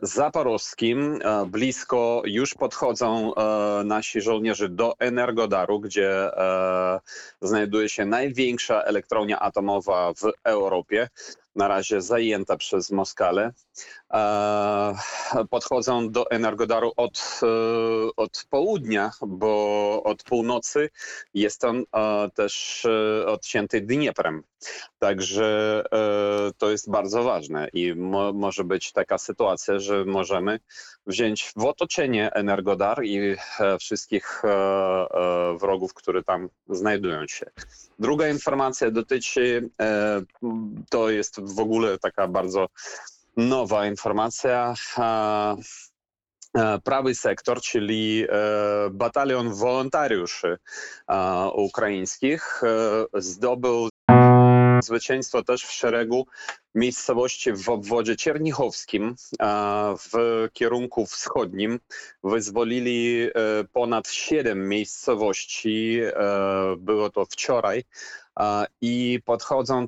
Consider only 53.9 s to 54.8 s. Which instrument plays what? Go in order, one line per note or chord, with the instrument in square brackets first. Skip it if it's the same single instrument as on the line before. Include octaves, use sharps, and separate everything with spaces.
[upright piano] B2